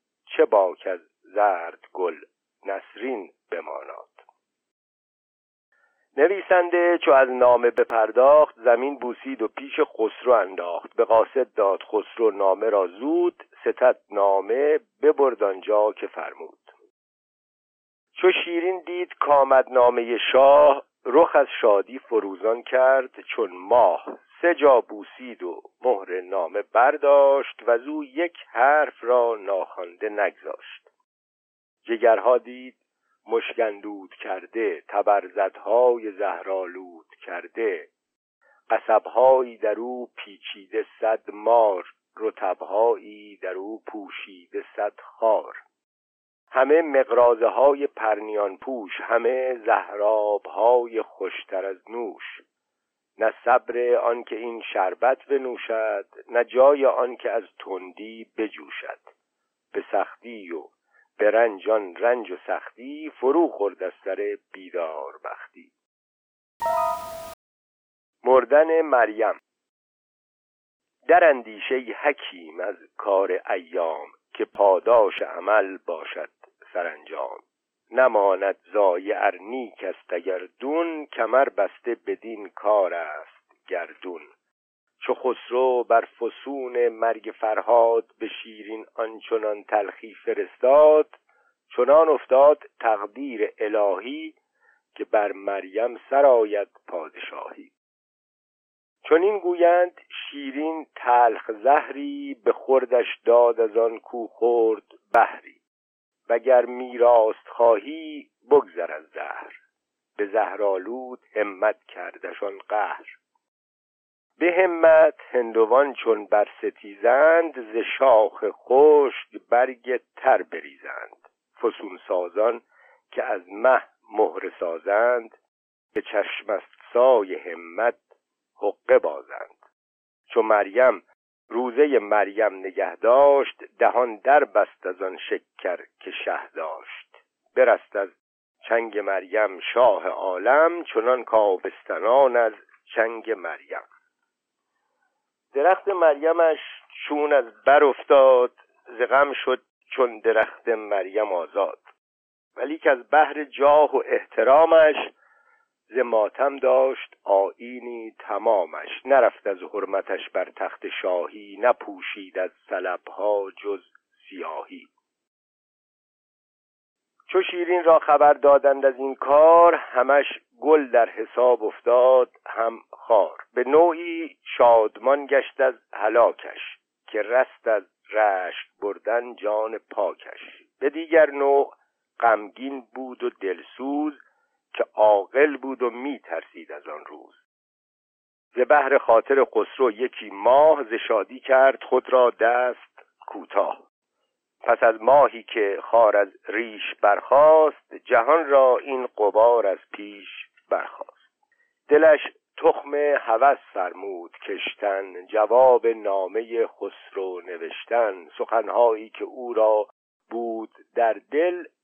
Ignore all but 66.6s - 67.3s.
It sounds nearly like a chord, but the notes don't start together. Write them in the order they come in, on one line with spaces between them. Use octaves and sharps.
A#5 E5 F5 B5 D#6